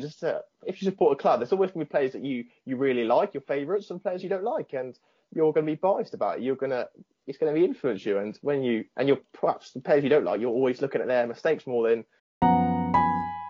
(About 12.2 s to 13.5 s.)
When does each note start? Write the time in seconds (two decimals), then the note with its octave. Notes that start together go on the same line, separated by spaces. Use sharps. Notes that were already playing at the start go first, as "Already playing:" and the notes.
12.42 F#2 F3 B3 F#5 A#5
12.94 G#5 B5